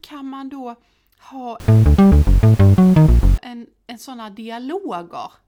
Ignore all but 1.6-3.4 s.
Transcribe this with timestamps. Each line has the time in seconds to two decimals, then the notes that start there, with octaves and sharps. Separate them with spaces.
1.68 A2
1.86 D2
1.98 G3
2.12 D2
2.27 F#1
2.43 A2
2.59 G2
2.78 F#3
2.96 D#3
3.08 A#1
3.23 F#1